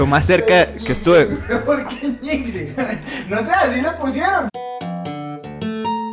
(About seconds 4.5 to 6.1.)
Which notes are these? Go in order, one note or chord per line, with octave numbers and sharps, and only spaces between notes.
B3
F2
D3
D2
A3
A#5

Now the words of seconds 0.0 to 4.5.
más cerca que estuve. ¿Por qué ñigre? No sé, así le pusieron,